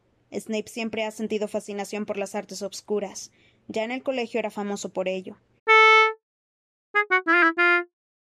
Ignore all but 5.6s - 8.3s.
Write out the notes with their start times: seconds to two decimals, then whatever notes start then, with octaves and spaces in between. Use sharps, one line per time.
5.68 A4
6.95 G#4
7.12 F#4
7.27 E4
7.35 F4
7.43 E4
7.58 F4